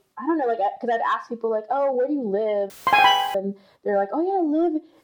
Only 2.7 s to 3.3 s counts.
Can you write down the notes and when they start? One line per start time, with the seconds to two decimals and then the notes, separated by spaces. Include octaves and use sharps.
2.87 C6
2.93 G#5
2.98 G5
3.04 B5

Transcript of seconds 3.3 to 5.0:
And they're like, oh yeah, I live